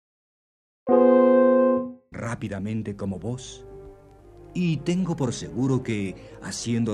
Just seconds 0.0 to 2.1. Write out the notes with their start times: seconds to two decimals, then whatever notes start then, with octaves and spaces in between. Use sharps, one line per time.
0.89 B3 F4 G#4 C5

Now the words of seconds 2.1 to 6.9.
rápidamente como vos. Y tengo por seguro que, haciendo